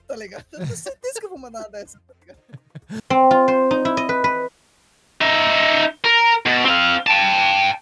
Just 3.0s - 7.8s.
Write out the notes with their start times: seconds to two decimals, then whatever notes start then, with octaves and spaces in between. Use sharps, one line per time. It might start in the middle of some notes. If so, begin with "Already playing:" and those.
3.10 C4
3.31 F4
3.48 C5
3.71 D#4
3.85 E4
3.97 D#5
4.09 B4
4.24 B4
5.21 D#4 E5
6.04 A#4
6.46 B2
6.64 C4 F5
7.07 G5 A5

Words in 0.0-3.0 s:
Tá ligado? Eu tenho certeza que eu vou mandar uma dessa, tá ligado?